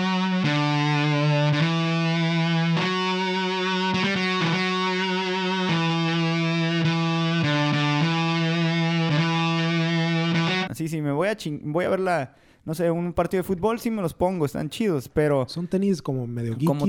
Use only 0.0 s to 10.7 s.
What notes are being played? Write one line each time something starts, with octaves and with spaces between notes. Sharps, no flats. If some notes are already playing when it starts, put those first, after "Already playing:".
Already playing: F#3
D3
D3
E3
F#3
F#3
G3
F#3
E3
F#3
E3
E3
D3
D3
E3
D3
E3
E3
F#3